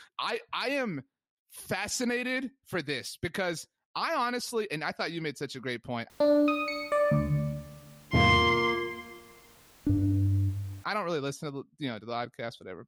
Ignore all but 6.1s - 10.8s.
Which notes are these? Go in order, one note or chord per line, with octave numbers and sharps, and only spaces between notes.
D4
D#6
C#7
D5
D2
E2 G#2 C3 A#3 F4 C6
G2 D4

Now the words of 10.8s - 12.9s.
I don't really listen to the, you know to the podcast, whatever.